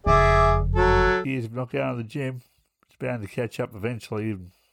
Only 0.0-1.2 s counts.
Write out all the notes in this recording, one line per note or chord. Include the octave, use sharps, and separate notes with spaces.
F#1 F2 G#4 D5 E5
F#3 A4